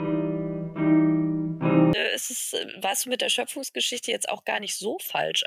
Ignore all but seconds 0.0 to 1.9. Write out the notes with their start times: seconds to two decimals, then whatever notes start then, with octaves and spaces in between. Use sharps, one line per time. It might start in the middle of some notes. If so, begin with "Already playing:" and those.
Already playing: E3 G3 D#4
0.76 E3 G3 D#4
1.61 C3 E3 G3 C4 D#4